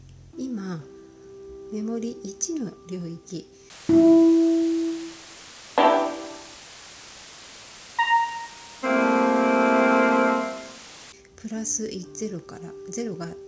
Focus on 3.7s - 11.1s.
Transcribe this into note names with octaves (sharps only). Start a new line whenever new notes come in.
E4
D4 E4 G4
A#5
G3 A3 A#3 C4 E4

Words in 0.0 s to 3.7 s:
今 メモリ1の領域